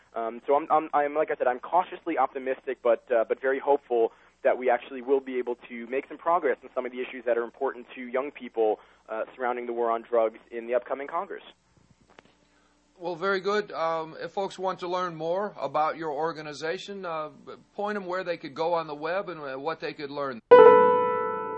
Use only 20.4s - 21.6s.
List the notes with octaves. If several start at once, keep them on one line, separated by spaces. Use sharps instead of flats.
B4
A4
B4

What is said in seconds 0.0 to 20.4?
Um, so I'm, I'm, I'm, like I said, I'm cautiously optimistic, but uh, but very hopeful that we actually will be able to make some progress on some of the issues that are important to young people uh, surrounding the war on drugs in the upcoming Congress. Well, very good. Um, if folks want to learn more about your organization, uh, point them where they could go on the web and uh, what they could learn